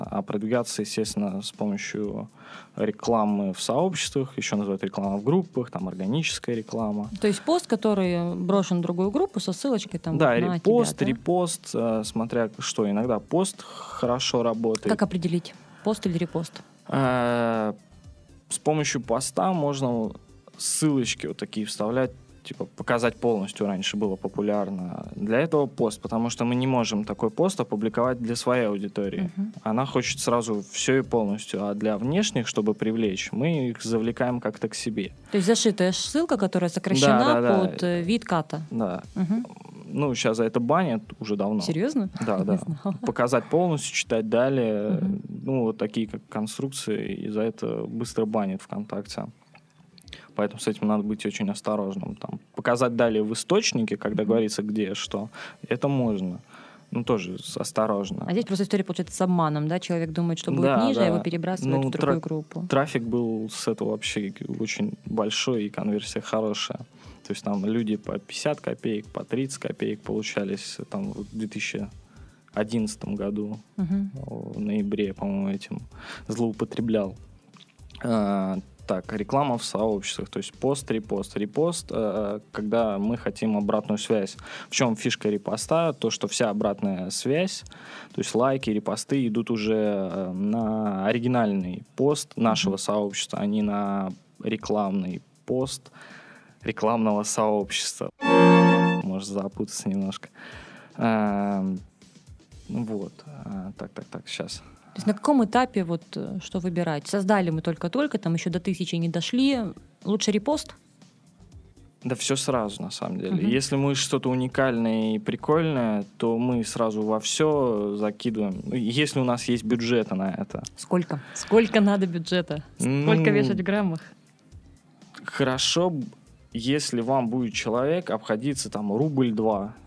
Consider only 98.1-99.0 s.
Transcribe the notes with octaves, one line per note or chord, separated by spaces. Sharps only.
F3 A#3 C#4 A5